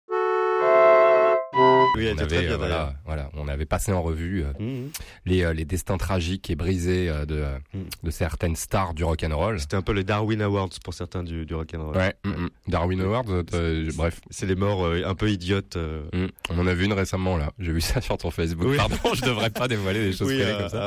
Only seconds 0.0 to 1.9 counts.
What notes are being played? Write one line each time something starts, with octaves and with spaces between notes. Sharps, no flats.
F#4 A4
C5 E5
C3 B5